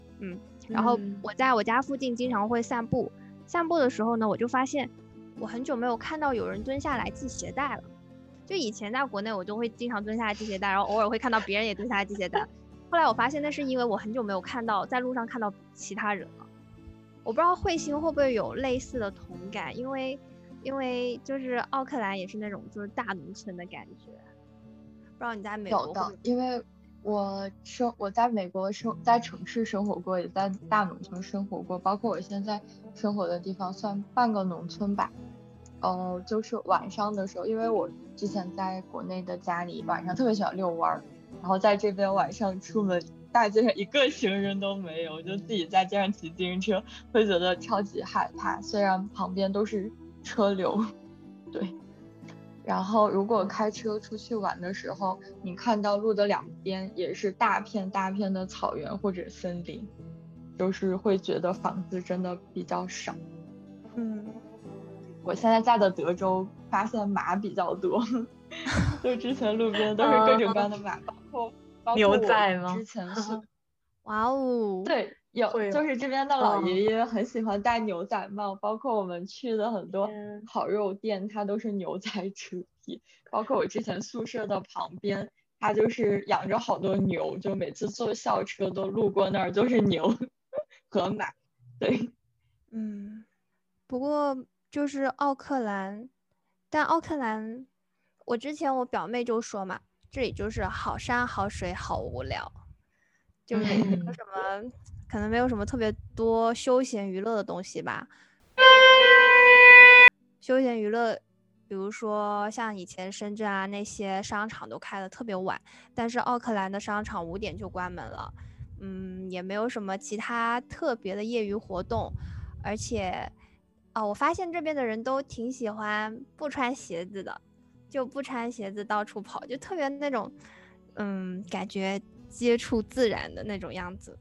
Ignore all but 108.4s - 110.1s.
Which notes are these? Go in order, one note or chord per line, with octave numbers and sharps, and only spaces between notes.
C5
B4